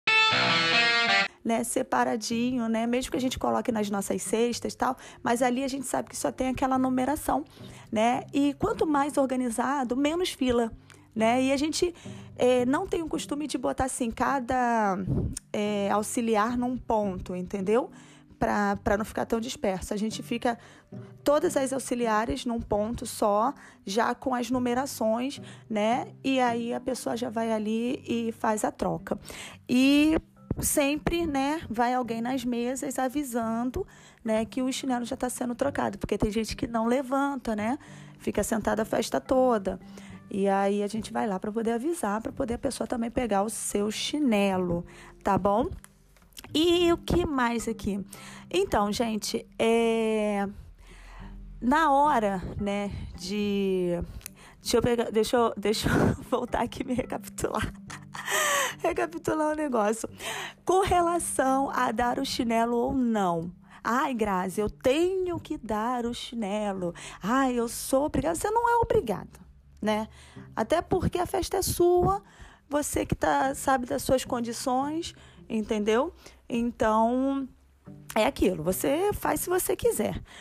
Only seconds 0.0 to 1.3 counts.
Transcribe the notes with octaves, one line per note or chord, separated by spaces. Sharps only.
A4
B1
E3
A#3
G3